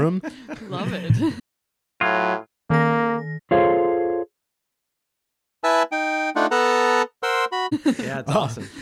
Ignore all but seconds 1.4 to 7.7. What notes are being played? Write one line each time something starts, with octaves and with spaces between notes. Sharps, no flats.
A2 F#3 F4
D#3 A#3 A#6
F4 G#4 A4 C5 C#5 F5
E4 B4 E5 G#5 A5 E6
D#4 G5
A3 D4 D#4 F4 F#5
B3 A4 B4 F#5 A5 A#5
A#4 C5 F#5 C6 E6
F#4 B5